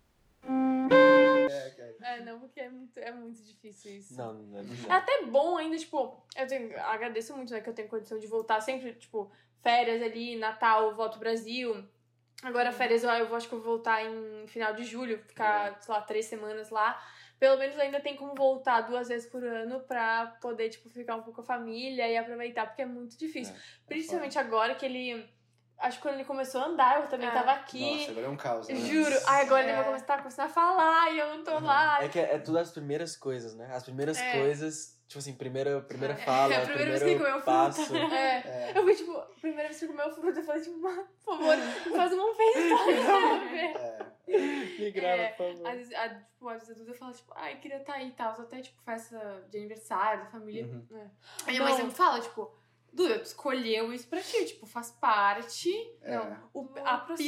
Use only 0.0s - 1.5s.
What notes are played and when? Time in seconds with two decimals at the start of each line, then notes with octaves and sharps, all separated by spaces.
0.45 C4
0.91 D4 C5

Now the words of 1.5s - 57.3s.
É, cara. é, não, porque é muito, é muito difícil isso. Não, não é É até bom ainda, tipo, eu tenho, agradeço muito, né, que eu tenho condição de voltar sempre, tipo, férias ali, Natal, eu volto pro Brasil. Agora, férias, eu, eu acho que eu vou voltar em final de julho, ficar, sei lá, três semanas lá. Pelo menos ainda tem como voltar duas vezes por ano pra poder, tipo, ficar um pouco com a família e aproveitar, porque é muito difícil. Principalmente agora que ele. Acho que quando ele começou a andar, eu também É. tava aqui. Nossa, agora é um caos, né? Juro. Ai, agora ele É. vai começar, tá começando a falar e eu não tô lá. É que é, é tudo as primeiras coisas, né? As primeiras É. coisas, tipo assim, primeira, primeira fala, É a primeira vez que primeiro comeu fruta. passo. É. É. Eu fui, tipo, primeira vez que eu comi o fruto, eu falei, tipo, "Mano, por favor, faz uma FaceTime ver. É. Me grava, É, por favor. Às vezes, a, tipo, às vezes a Duda fala, tipo, ai, queria estar aí e tal. Até, tipo, festa de aniversário, da família. Uhum. A minha mãe Não. sempre fala, tipo, Duda, tu escolheu isso pra ti, tipo, faz parte. É. O, No a processo.